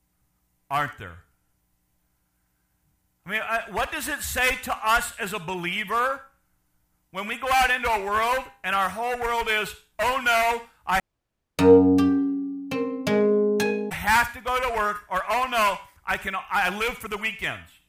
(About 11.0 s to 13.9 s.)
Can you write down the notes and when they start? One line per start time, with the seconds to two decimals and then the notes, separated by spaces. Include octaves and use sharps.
11.59 F#2
11.98 G4
12.71 C4
13.07 G#3
13.60 G#5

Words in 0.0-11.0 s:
aren't there? I mean, I, what does it say to us as a believer when we go out into a world and our whole world is, oh no, I